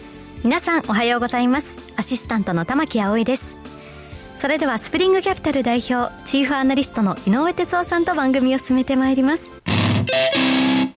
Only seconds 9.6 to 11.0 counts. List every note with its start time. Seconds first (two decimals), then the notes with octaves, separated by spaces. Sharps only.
9.68 F2 G#2 B2
10.09 C5 E5
10.33 C4 E4 C#5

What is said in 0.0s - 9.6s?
皆さんおはようございます。アシスタントの玉木葵です。それではスプリングキャピタル代表チーフアナリストの井上哲夫さんと番組を進めてまいります。